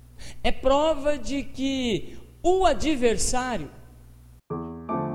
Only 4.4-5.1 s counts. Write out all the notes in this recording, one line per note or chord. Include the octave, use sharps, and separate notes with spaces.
E2 D6
D3 F3 A3 D6